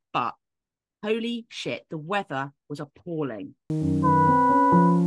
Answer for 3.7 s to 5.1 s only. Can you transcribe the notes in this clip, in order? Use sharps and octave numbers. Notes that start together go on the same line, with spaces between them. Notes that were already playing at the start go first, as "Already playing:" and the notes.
Already playing: D#3
F#2
D#3 B4
C4
C#4
F3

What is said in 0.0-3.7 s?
But holy shit, the weather was appalling.